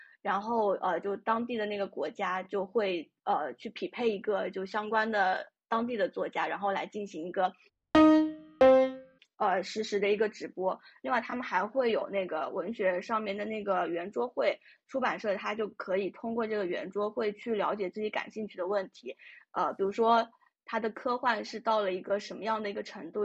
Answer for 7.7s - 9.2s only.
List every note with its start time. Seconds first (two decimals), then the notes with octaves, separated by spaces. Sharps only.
7.95 D#4
8.61 C4